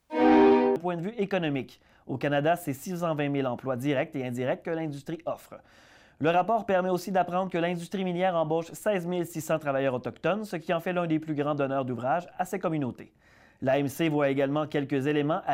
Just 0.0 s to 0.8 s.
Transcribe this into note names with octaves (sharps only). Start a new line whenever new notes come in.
B3 D#4 G4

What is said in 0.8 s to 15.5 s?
point de vue économique. Au Canada, c'est 620 000 emplois directs et indirects que l'industrie offre. Le rapport permet aussi d'apprendre que l'industrie minière embauche 16 600 travailleurs autochtones, ce qui en fait l'un des plus grands donneurs d'ouvrages à ces communautés. L'AMC voit également quelques éléments à